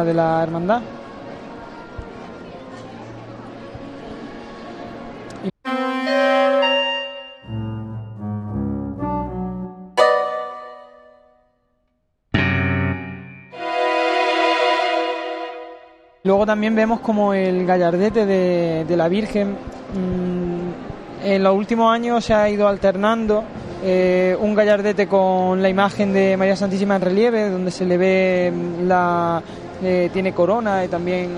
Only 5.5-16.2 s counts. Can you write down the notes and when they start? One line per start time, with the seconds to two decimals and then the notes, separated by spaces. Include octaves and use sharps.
5.66 B3 C4
6.06 C#5 D#5
6.62 A#5
7.45 C2 A2
8.17 G#2
8.50 C#2
8.96 B1 D4
9.29 F#3
9.97 B3 B4 D5 D#5
12.34 F#2 C3
13.55 E4 F#4 B4 D#5 F5